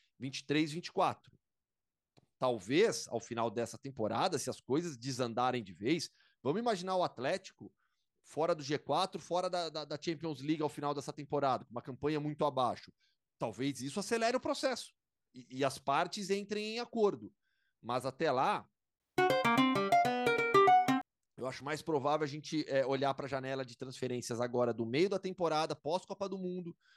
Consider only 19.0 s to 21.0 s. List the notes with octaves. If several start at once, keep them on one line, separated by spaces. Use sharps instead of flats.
F#4
C5
A#3
C4
G3
F5
B3
A#4
A#4
G4
F#5
C4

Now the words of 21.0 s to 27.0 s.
eu acho mais provável a gente é, olhar para a janela de transferências agora do meio da temporada, pós-Copa do Mundo,